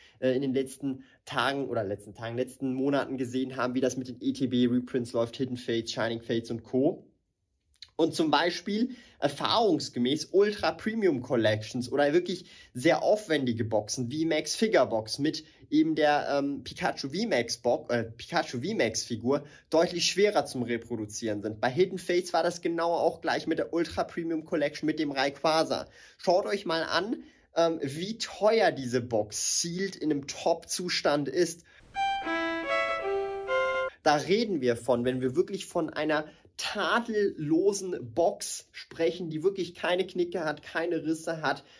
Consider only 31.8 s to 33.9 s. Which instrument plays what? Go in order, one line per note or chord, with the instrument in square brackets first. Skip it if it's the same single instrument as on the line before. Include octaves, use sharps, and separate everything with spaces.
[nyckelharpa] G5
E4
C#5 E5
G4
C5 F5